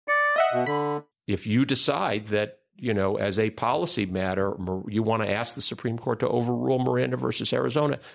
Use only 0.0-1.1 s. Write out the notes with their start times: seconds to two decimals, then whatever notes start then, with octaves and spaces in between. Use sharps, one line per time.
0.08 D5 C#7
0.36 D#5 E5 F#5
0.53 B2
0.66 D3 B5